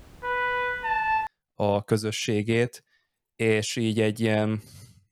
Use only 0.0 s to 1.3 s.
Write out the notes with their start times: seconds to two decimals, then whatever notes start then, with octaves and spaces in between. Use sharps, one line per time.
0.24 B4
0.84 A5